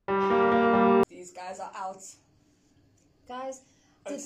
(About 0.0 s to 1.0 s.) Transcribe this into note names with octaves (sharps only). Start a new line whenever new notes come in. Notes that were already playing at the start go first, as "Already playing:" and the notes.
G3
A#3
A#3
G3